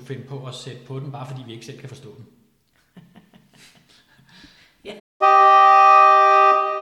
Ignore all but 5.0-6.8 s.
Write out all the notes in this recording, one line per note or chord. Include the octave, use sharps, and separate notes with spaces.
G4 D#5